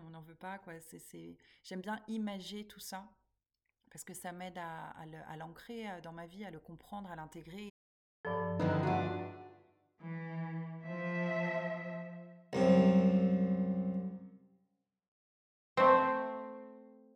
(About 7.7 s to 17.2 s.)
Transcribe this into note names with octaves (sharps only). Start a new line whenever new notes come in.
G2 F3 A4 D5
D3 D#3 D#4 E4 B4
D4 F4 F#4 G#4 E5
E3
F3 E5
C2 F#2 C3
A3 C4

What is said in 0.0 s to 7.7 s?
on n'en veut pas. Quoi. C'est, J'aime bien imager tout ça parce que ça m'aide à, à l'ancrer euh, dans ma vie, à le comprendre, à l'intégrer